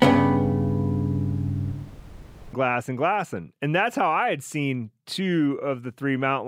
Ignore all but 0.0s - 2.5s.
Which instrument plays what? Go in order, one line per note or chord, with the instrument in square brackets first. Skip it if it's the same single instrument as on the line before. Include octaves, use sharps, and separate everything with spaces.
[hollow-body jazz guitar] G2 C#3 B3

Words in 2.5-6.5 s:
glass and glassing. And that's how I had seen two of the three mountain